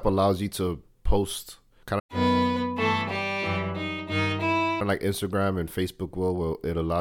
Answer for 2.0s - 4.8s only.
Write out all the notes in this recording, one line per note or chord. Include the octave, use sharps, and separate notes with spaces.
F#2 D#3 B3 B4
G2 E3 A3 A4
G3 G4
F#2 E3
D#4
G2 D#3 D#4
E4